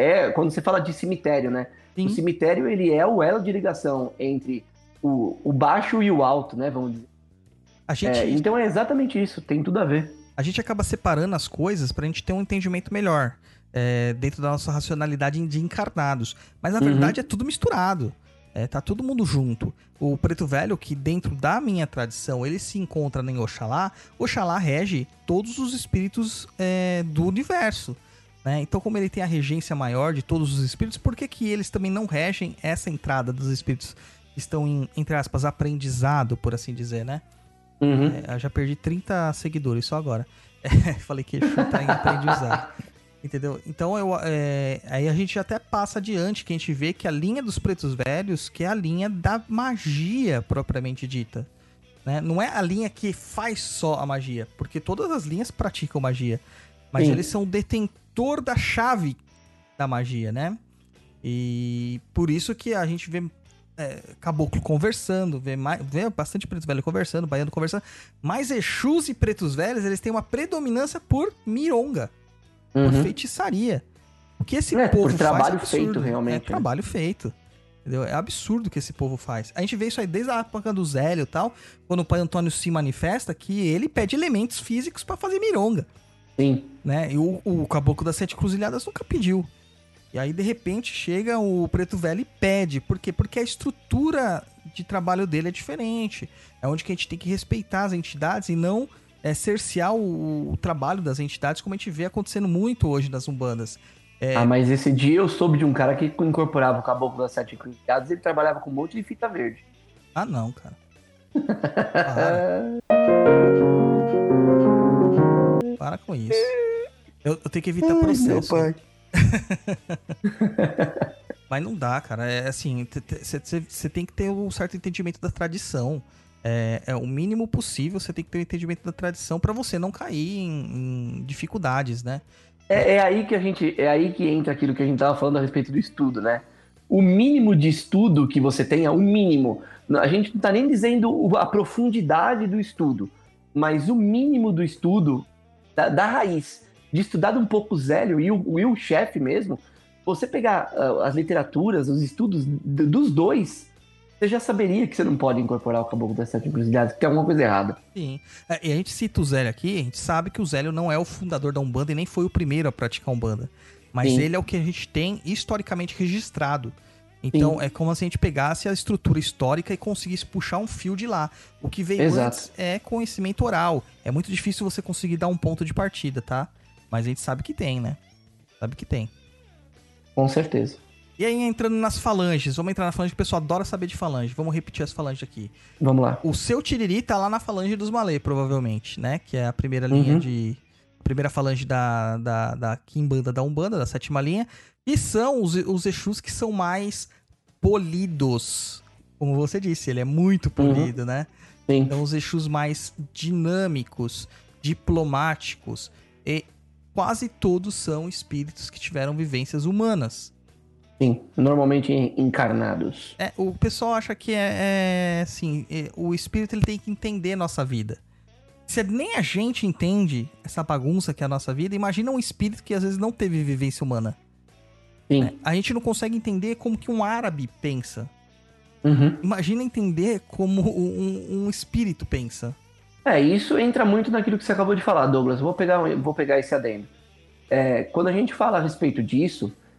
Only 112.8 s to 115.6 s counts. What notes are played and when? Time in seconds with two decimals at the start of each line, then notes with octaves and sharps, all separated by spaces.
112.90 A#3 D#5
113.08 F3 C5
113.26 C#3 A#4
113.43 F#3
113.61 C#3
113.78 A#3
113.95 A#3
114.13 F#3
114.30 C3
114.48 C4
114.65 G#3
114.82 C#3
115.01 F#3
115.17 D#3
115.36 C4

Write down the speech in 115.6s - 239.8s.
para com isso. Eu, eu tenho que evitar processo. Mas não dá, cara. É assim, você tem que ter um certo entendimento da tradição. É, é o mínimo possível, você tem que ter um entendimento da tradição pra você não cair em, em dificuldades, né? É, é aí que a gente. É aí que entra aquilo que a gente tava falando a respeito do estudo, né? O mínimo de estudo que você tenha, o mínimo. A gente não tá nem dizendo o- a profundidade do estudo, mas o mínimo do estudo da, da raiz. De estudar um pouco o Zélio e o, e o chefe mesmo, você pegar ah, as literaturas, os estudos dos dois, você já saberia que você não pode incorporar o caboclo das sete encruzilhadas, que tem alguma coisa errada. Sim. É, e a gente cita o Zélio aqui, a gente sabe que o Zélio não é o fundador da Umbanda e nem foi o primeiro a praticar Umbanda. Mas Sim. ele é o que a gente tem historicamente registrado. Então é como se a gente pegasse a estrutura histórica e conseguisse puxar um fio de lá. O que veio Exato. antes é conhecimento oral. É muito difícil você conseguir dar um ponto de partida, tá? Mas a gente sabe que tem, né? Sabe que tem. Com certeza. E aí, entrando nas falanges, vamos entrar na falange, que o pessoal adora saber de falange. Vamos repetir as falanges aqui. Vamos lá. O seu Tiriri tá lá na falange dos Malê, provavelmente, né? Que é a primeira linha Uhum. de. A primeira falange da, da, da Kimbanda da Umbanda, da sétima linha. E são os, os Exus que são mais polidos. Como você disse, ele é muito polido, né? Sim. Então, os Exus mais dinâmicos, diplomáticos. E quase todos são espíritos que tiveram vivências humanas. Sim. Normalmente encarnados. É, o pessoal acha que é, é, assim, é, o espírito ele tem que entender nossa vida. Se nem a gente entende essa bagunça que é a nossa vida, imagina um espírito que às vezes não teve vivência humana. Sim. A gente não consegue entender como que um árabe pensa. Uhum. Imagina entender como um, um espírito pensa. É, isso entra muito naquilo que você acabou de falar, Douglas. Vou pegar, vou pegar esse adendo. É, quando a gente fala a respeito disso,